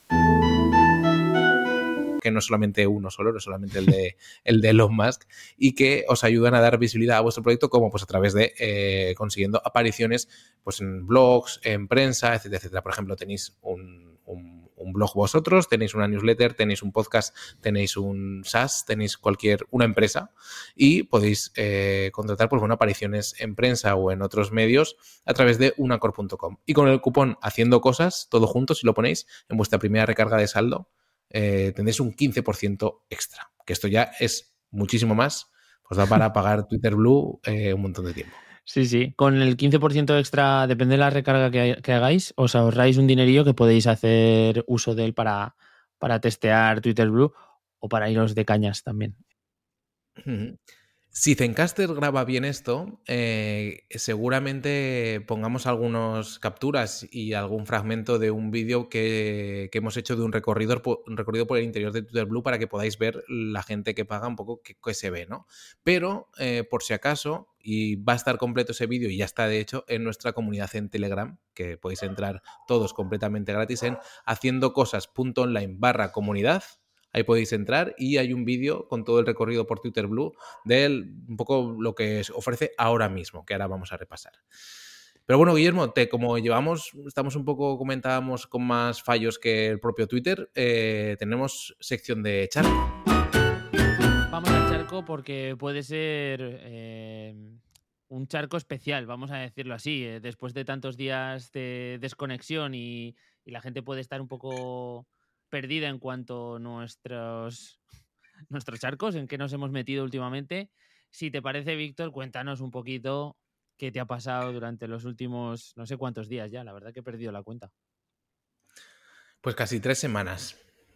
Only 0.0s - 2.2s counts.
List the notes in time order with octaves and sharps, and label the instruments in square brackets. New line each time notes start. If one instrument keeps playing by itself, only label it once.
[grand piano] E2 [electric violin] A5
[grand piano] A3
[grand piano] E2 [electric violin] B5
[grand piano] E4
[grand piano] E3 [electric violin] A5
[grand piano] D4
[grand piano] E3 [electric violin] E5
[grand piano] F#4
[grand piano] B3 [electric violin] F#5
[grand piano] B3
[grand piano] E4 [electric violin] B4
[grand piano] E4
D4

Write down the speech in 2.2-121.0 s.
que no es solamente uno solo, no es solamente el de, el de Elon Musk, y que os ayudan a dar visibilidad a vuestro proyecto como pues a través de consiguiendo apariciones pues en blogs, en prensa, etcétera, etcétera. Por ejemplo, tenéis un, un, un blog vosotros, tenéis una newsletter, tenéis un podcast, tenéis un SaaS, tenéis cualquier, una empresa y podéis eh, contratar pues, bueno, apariciones en prensa o en otros medios a través de unacor.com. Y con el cupón Haciendo Cosas, todo junto, si lo ponéis en vuestra primera recarga de saldo, eh, tendréis un 15% extra. Que esto ya es muchísimo más, pues da para pagar Twitter Blue eh, un montón de tiempo. Sí, sí. Con el 15% extra, depende de la recarga que, hagáis, os ahorráis un dinerillo que podéis hacer uso de él para, para testear Twitter Blue o para iros de cañas también. Si Zencaster graba bien esto, eh, seguramente pongamos algunas capturas y algún fragmento de un vídeo que, que, hemos hecho de un recorrido, recorrido por el interior de Twitter Blue para que podáis ver la gente que paga un poco qué se ve, ¿no? Pero, eh, por si acaso, y va a estar completo ese vídeo y ya está de hecho en nuestra comunidad en Telegram, que podéis entrar todos completamente gratis en haciendocosas.online barra comunidad. Ahí podéis entrar y hay un vídeo con todo el recorrido por Twitter Blue de un poco lo que ofrece ahora mismo, que ahora vamos a repasar. Pero bueno, Guillermo, te, como llevamos, estamos un poco, comentábamos, con más fallos que el propio Twitter, eh, tenemos sección de charco. Vamos al charco porque puede ser eh, un charco especial, vamos a decirlo así. Eh, después de tantos días de desconexión y, y la gente puede estar un poco perdida en cuanto a nuestros, nuestros charcos, en que nos hemos metido últimamente. Si te parece, Víctor, cuéntanos un poquito qué te ha pasado durante los últimos no sé cuántos días ya. La verdad que he perdido la cuenta. Pues casi tres semanas.